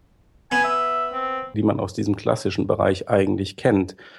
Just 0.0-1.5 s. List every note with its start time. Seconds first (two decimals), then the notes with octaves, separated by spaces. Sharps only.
0.52 B3 G#5
0.64 E5
1.12 C4